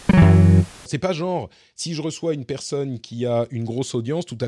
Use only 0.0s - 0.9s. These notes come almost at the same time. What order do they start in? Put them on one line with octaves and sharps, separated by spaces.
G3 F#3 E3 F#2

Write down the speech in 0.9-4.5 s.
C'est pas genre si je reçois une personne qui a une grosse audience, tout à